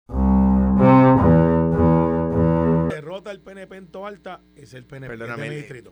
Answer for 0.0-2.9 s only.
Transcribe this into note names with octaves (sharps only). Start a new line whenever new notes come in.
C2
C3
E2
E2
E2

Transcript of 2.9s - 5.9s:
derrota al PNP en Toalta es el PNP Perdóname, de mi eh, distrito.